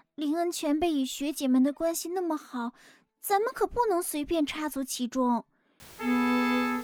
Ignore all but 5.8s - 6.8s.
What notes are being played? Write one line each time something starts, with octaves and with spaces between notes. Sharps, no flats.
B3 G#4 A4